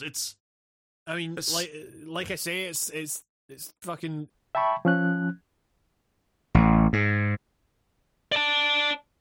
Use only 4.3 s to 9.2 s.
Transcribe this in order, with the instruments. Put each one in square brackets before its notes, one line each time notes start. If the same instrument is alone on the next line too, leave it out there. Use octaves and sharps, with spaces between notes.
[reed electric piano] E5 G5 A5 B5 C#6
F3 C#4 F#6
[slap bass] A1
G#2
[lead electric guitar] D5 A5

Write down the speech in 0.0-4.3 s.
It's I mean, It's- like like I say, it's it's it's fucking.